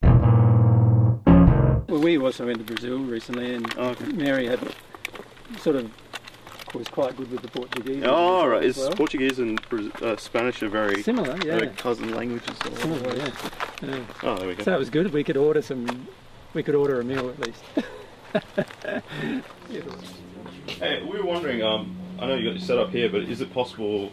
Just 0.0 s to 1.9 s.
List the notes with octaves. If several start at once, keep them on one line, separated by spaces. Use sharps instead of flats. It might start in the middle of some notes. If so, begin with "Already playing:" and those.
E1 C2 A#2
G2 A#2
D#1 F3 C#4
F1 C2 A2 D#3